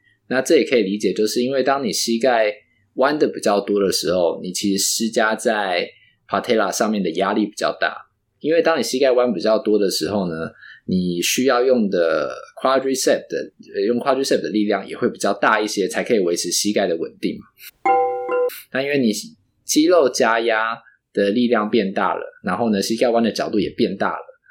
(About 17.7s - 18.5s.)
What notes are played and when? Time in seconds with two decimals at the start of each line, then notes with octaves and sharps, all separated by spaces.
17.86 F#4 B4 G5
18.29 F#4 B4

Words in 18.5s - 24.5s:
那因为你肌肉加压的力量变大了，然后呢，膝盖弯的角度也变大了，